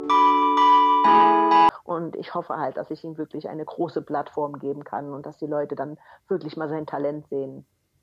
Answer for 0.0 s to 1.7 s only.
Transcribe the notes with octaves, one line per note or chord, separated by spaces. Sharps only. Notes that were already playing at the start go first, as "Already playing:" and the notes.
Already playing: D4 F#4 A4
B5 D6
B5 D6
A3 E4 G#4 G#5 B5
G#5 B5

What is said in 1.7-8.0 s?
Und ich hoffe halt, dass ich ihm wirklich eine große Plattform geben kann und dass die Leute dann wirklich mal sein Talent sehen.